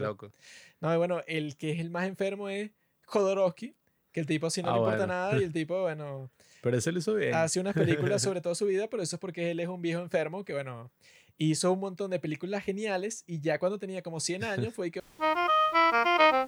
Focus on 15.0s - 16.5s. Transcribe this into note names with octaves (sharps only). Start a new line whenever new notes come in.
D#4
F4
D#5
E4
A#3
F4
D#4
C4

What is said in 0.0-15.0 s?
loco. No, y bueno, el que es el más enfermo es Jodorowsky, Que el tipo sí no Ah, le importa bueno. nada y el tipo, bueno, Pero ese lo hizo bien. hace unas películas sobre toda su vida, pero eso es porque él es un viejo enfermo que, bueno, hizo un montón de películas geniales y ya cuando tenía como 100 años fue que,